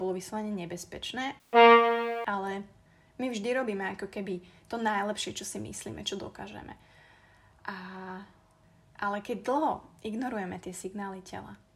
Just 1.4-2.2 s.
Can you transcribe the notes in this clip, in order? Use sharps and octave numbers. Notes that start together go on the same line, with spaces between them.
A#3